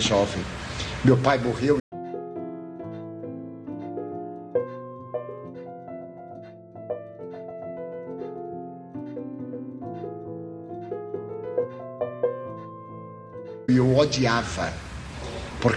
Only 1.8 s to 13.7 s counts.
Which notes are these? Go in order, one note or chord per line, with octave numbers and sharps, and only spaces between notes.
C3 F3 F4
G#4
C3 F3 E4
A2 E3 E4
A2 E3 C4
A2 F3 D4
F4
G#4
A2 F3 F4
B2 C5
B2
D5
G#4
C3 F3
B4
F5
C3 F3 E5
E5
F5
A2 F3 E5
A2 F3 E5
D5
C3 F3 A4
E5
E5
C3 F3 E5
B4
B4
C3 F3 A4
F4
G#4
F4
C3 F3
B2 D4
C4
B2 B3
C4
A2 E3 F4
G#4
A2 E3
A2 F3 F4
G#4
A2 F3 G#4
A4
B4
B2 C5
E5
B2 D5
C5
A2 E3
A2 E3
A2 F3 B4
A4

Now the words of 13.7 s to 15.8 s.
e eu odiava por